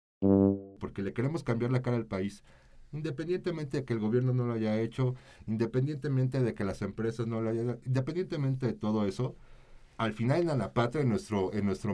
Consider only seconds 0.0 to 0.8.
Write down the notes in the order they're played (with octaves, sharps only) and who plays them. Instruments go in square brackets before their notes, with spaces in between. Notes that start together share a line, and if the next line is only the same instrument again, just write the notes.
[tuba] G2